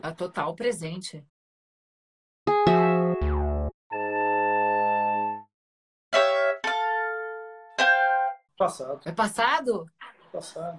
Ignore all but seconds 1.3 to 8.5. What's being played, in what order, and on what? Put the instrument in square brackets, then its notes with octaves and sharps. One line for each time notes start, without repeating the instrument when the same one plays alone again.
[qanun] G#4
[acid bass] F3 [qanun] F#4 E5
[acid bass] D2
[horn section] G#2 A5
[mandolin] G4 C#5 E5 F5
A4 F5
C5 F5 G5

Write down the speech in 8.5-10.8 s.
Passado. É passado? Passado.